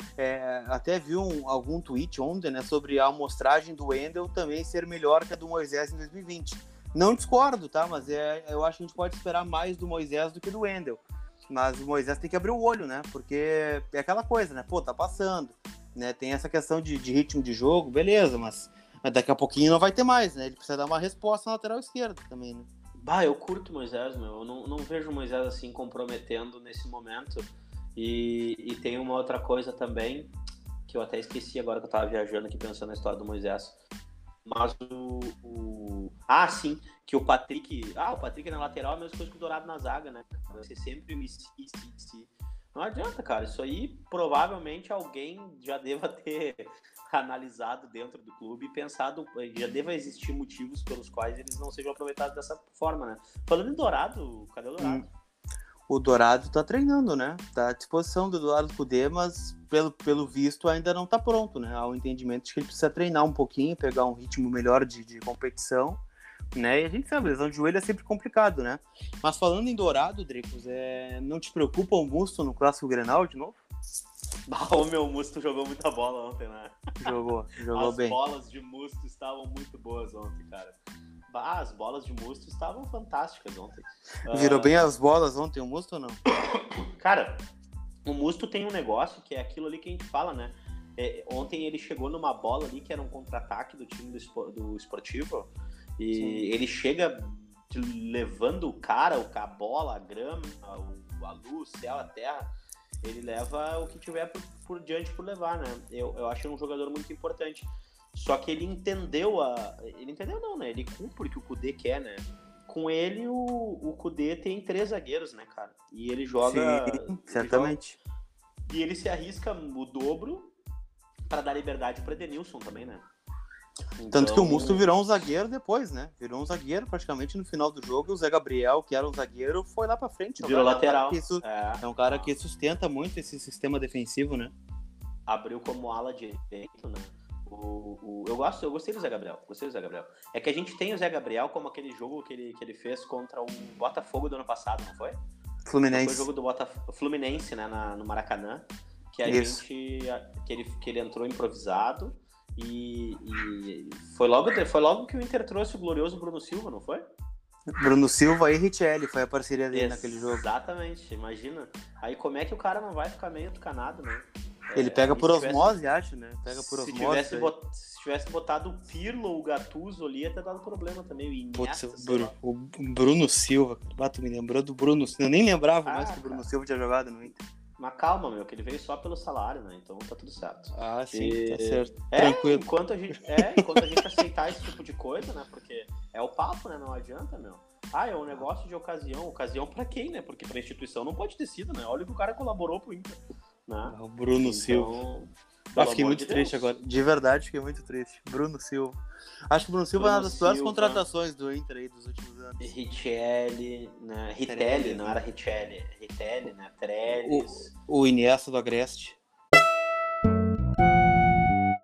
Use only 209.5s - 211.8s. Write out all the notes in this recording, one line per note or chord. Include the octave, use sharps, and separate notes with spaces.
E5
F#2 A3
B1
E1 A1 F3 F#5
G2